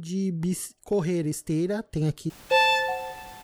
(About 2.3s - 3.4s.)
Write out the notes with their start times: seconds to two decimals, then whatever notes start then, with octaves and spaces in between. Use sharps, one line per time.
2.51 C5 A5
2.88 F#5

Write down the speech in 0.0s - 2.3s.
de bici- correr esteira, tem aqui